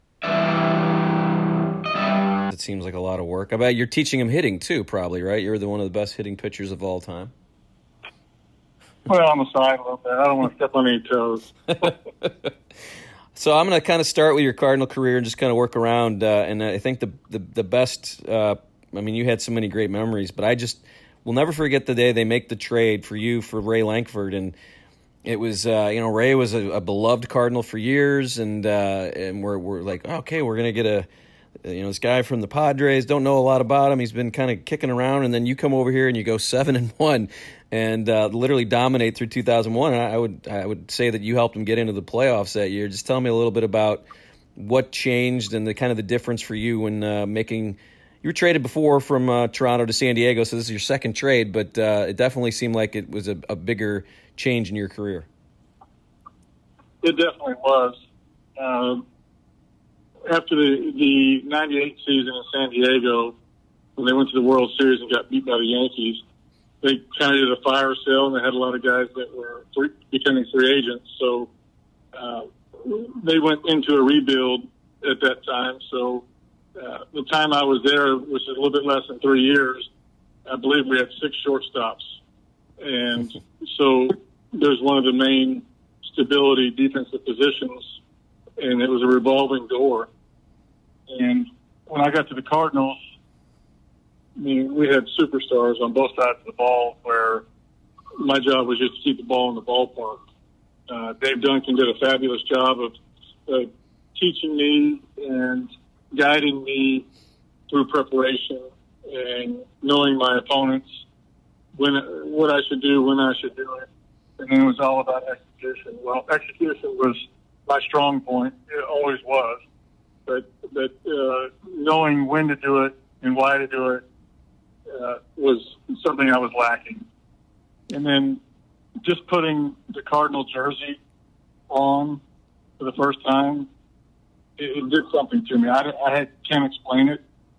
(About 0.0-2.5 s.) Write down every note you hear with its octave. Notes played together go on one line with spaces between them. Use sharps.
G2 E3 G3 D5 E5
D#5
G2 E3 G3 D5 E5